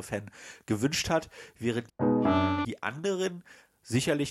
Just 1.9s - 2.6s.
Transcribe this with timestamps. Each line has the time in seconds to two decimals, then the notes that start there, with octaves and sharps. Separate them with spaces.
1.99 B2 G#3 B3 D#4
2.25 F#2 D4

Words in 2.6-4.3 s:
die anderen sicherlich